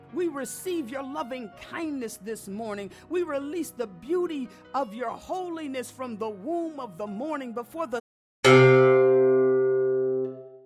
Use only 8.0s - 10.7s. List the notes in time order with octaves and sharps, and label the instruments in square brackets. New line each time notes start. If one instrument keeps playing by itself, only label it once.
[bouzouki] C3 F5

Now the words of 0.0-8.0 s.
We receive your loving kindness this morning. We release the beauty of your holiness from the womb of the morning before the